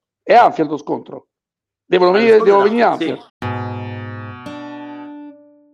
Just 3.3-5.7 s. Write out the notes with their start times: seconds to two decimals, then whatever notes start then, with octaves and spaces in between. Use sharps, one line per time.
3.42 G#2 B2
4.46 D4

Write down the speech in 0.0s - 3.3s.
è Anfield lo scontro. Devono venire, devono venire da- sì, Anfield.